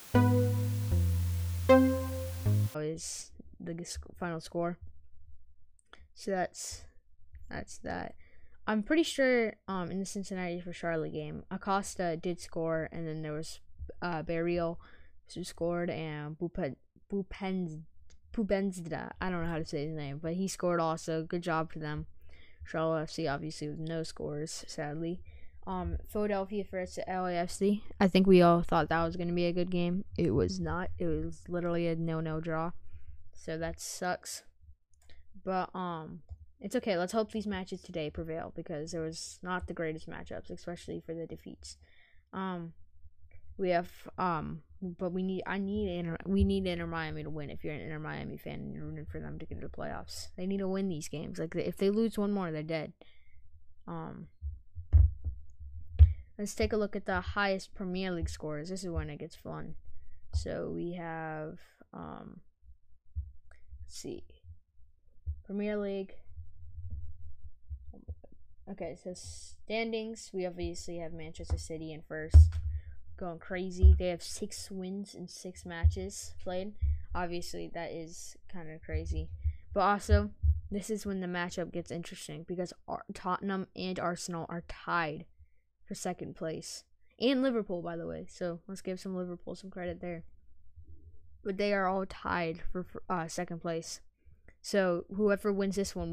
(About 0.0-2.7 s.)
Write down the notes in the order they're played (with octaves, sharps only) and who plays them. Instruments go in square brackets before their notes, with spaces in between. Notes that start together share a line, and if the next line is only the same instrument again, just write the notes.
[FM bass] G#2 [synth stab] B3 B4
[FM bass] F2
[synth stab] C4 C5
[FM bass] G#2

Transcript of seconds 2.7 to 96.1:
was the final score. So that's that's that. I'm pretty sure um in the Cincinnati for Charlotte game, Acosta did score, and then there was uh Barrio who scored, and Bupen Bupens Pubenzda. I don't know how to say his name, but he scored also. Good job for them. Charlotte FC obviously with no scores, sadly. Um, Philadelphia versus LAFC. I think we all thought that was going to be a good game. It was not. It was literally a no-no draw. So that sucks. But um, it's okay. Let's hope these matches today prevail because there was not the greatest matchups, especially for the defeats. Um, we have um but we need I need Inter, we need Inter Miami to win if you're an Inter Miami fan and you're rooting for them to get to the playoffs. They need to win these games. Like if they lose one more, they're dead. Um let's take a look at the highest Premier League scores. This is when it gets fun. So we have, um, let's see, Premier League. Okay, so standings. We obviously have Manchester City in first, going crazy. They have six wins in six matches played. Obviously, that is kind of crazy. But also, this is when the matchup gets interesting because Tottenham and Arsenal are tied for second place. And Liverpool, by the way. So let's give some Liverpool some credit there. But they are all tied for uh, second place. So whoever wins this one